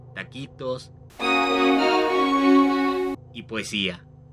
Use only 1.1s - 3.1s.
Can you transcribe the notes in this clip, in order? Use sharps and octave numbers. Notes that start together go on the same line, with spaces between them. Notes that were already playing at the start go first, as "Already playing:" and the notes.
A#3 C#4 F#4 D#6
A#3 C#4 F#4
A#3 D#4 F#4 F6
C#4 F#4 C#6
C#4 F#4
C#4 F#4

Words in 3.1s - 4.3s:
y poesía.